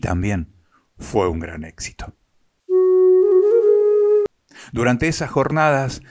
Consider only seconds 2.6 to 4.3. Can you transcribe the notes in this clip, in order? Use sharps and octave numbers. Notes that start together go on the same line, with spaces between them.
F#4
G#4
F#4
G#4
A#4
G#4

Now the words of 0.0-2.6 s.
también fue un gran éxito.